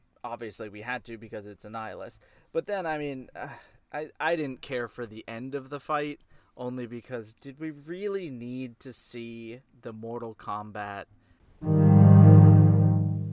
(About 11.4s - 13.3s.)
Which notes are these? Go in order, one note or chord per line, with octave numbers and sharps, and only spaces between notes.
G#2 D#3 F3 G3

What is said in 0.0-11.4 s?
obviously we had to because it's Annihilus, but then I mean, uh, I I didn't care for the end of the fight only because did we really need to see the Mortal Kombat